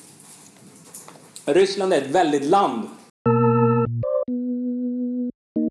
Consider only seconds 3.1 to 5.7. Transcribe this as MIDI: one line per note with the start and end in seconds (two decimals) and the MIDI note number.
3.26 3.85 47
3.26 3.85 58
3.26 3.85 70
3.26 3.85 81
3.26 3.85 88
3.86 4.02 46
4.03 4.23 72
4.03 4.23 74
4.28 5.30 59
5.56 5.68 58
5.56 5.68 63